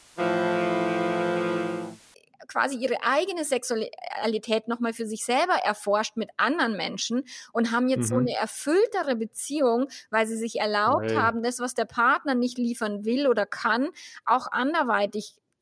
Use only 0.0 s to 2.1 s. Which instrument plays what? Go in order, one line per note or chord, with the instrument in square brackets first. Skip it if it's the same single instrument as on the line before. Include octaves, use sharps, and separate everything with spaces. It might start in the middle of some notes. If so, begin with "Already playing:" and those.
[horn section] A2 E3 F3